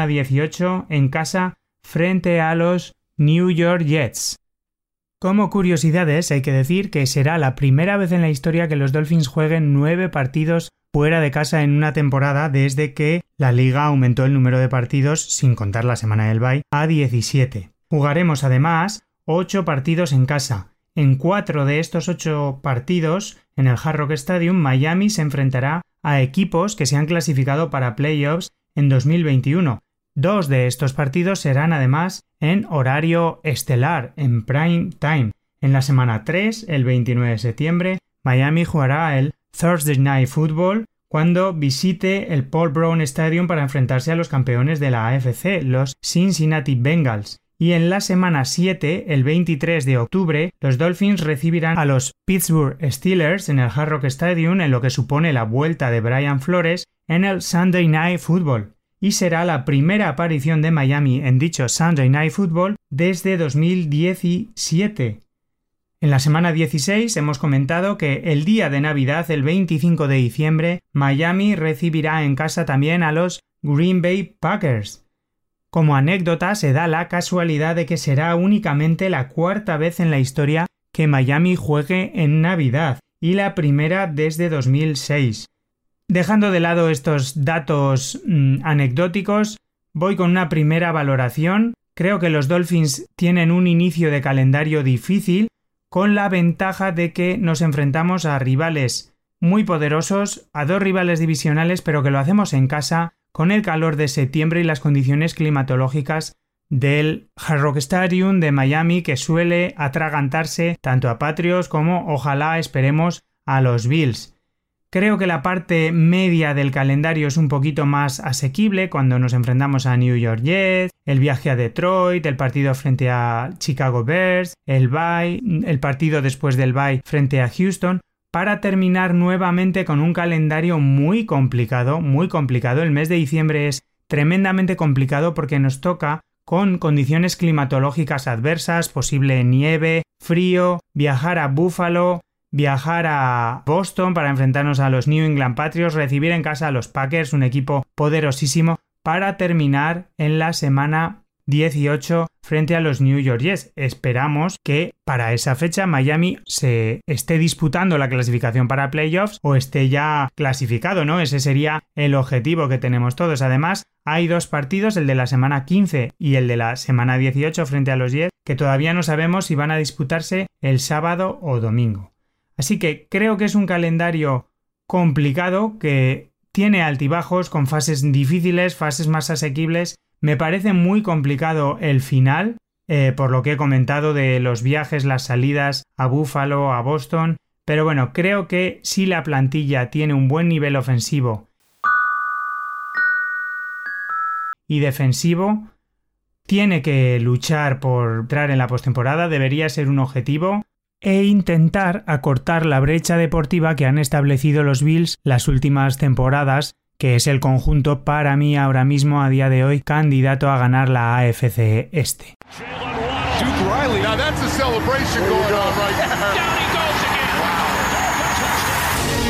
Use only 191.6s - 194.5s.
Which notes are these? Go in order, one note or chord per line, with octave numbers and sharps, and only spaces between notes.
D6 D#6 F#6
F#6 A#6
G#6
E6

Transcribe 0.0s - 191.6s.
18 en casa frente a los New York Jets. Como curiosidades, hay que decir que será la primera vez en la historia que los Dolphins jueguen nueve partidos fuera de casa en una temporada desde que la liga aumentó el número de partidos, sin contar la semana del bye, a 17. Jugaremos además 8 partidos en casa. En cuatro de estos 8 partidos, en el Hard Rock Stadium, Miami se enfrentará a equipos que se han clasificado para playoffs en 2021. Dos de estos partidos serán además en horario estelar, en prime time. En la semana 3, el 29 de septiembre, Miami jugará el Thursday Night Football cuando visite el Paul Brown Stadium para enfrentarse a los campeones de la AFC, los Cincinnati Bengals. Y en la semana 7, el 23 de octubre, los Dolphins recibirán a los Pittsburgh Steelers en el Hard Rock Stadium en lo que supone la vuelta de Brian Flores en el Sunday Night Football. Y será la primera aparición de Miami en dicho Sunday Night Football desde 2017. En la semana 16 hemos comentado que el día de Navidad, el 25 de diciembre, Miami recibirá en casa también a los Green Bay Packers. Como anécdota se da la casualidad de que será únicamente la cuarta vez en la historia que Miami juegue en Navidad y la primera desde 2006. Dejando de lado estos datos mm, anecdóticos, voy con una primera valoración Creo que los Dolphins tienen un inicio de calendario difícil, con la ventaja de que nos enfrentamos a rivales muy poderosos, a dos rivales divisionales, pero que lo hacemos en casa, con el calor de septiembre y las condiciones climatológicas del Hard Rock Stadium de Miami que suele atragantarse tanto a Patriots como ojalá esperemos a los Bills. Creo que la parte media del calendario es un poquito más asequible cuando nos enfrentamos a New York Jets, el viaje a Detroit, el partido frente a Chicago Bears, el bye, el partido después del bye frente a Houston, para terminar nuevamente con un calendario muy complicado, muy complicado. El mes de diciembre es tremendamente complicado porque nos toca con condiciones climatológicas adversas, posible nieve, frío, viajar a Buffalo, viajar a Boston para enfrentarnos a los New England Patriots, recibir en casa a los Packers, un equipo poderosísimo, para terminar en la semana 18 frente a los New York Jets. Esperamos que para esa fecha Miami se esté disputando la clasificación para playoffs o esté ya clasificado, ¿no? Ese sería el objetivo que tenemos todos. Además, hay dos partidos, el de la semana 15 y el de la semana 18 frente a los Jets, que todavía no sabemos si van a disputarse el sábado o domingo. Así que creo que es un calendario complicado que tiene altibajos con fases difíciles, fases más asequibles. Me parece muy complicado el final, eh, por lo que he comentado de los viajes, las salidas a Buffalo, a Boston. Pero bueno, creo que si la plantilla tiene un buen nivel ofensivo